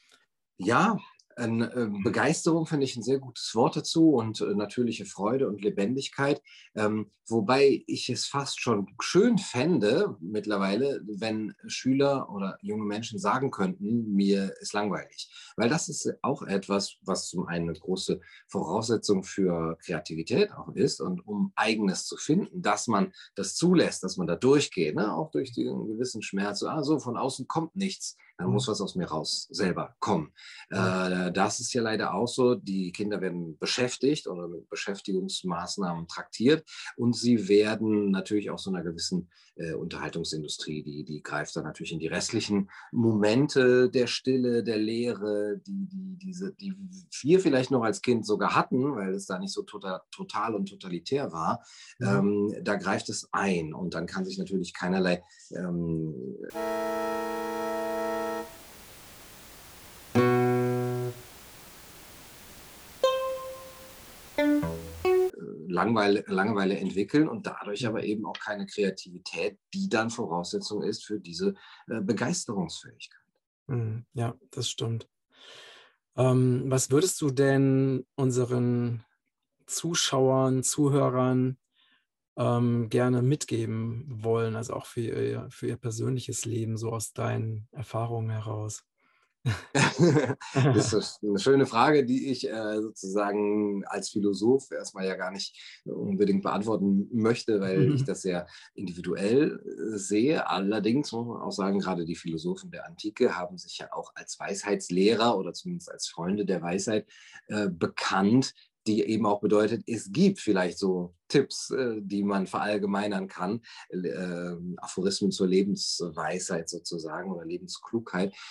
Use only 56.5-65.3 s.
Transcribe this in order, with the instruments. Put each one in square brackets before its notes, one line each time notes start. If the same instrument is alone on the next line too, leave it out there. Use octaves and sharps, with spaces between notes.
[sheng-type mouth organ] A3 E4 A#4 G#5
[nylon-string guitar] B2 F#4
[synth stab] C5
D4
E2
F#4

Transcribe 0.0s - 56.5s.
Ja, ein, äh, Begeisterung finde ich ein sehr gutes Wort dazu und äh, natürliche Freude und Lebendigkeit. Ähm, wobei ich es fast schon schön fände mittlerweile, wenn Schüler oder junge Menschen sagen könnten, mir ist langweilig. Weil das ist auch etwas, was zum einen eine große Voraussetzung für Kreativität auch ist und um eigenes zu finden, dass man das zulässt, dass man da durchgeht, ne? auch durch den gewissen Schmerz. Ah, so von außen kommt nichts dann muss was aus mir raus selber kommen. Äh, das ist ja leider auch so. Die Kinder werden beschäftigt oder mit Beschäftigungsmaßnahmen traktiert und sie werden natürlich auch so einer gewissen äh, Unterhaltungsindustrie, die, die greift dann natürlich in die restlichen Momente der Stille, der Leere, die, die, diese, die wir vielleicht noch als Kind sogar hatten, weil es da nicht so total, total und totalitär war. Mhm. Ähm, da greift es ein und dann kann sich natürlich keinerlei ähm,